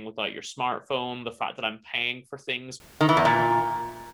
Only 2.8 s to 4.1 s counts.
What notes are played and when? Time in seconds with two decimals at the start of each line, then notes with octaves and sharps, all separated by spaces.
3.01 D#3
3.09 E3
3.17 E2
3.25 A#2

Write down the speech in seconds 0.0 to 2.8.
without your smartphone. The fact that I'm paying for things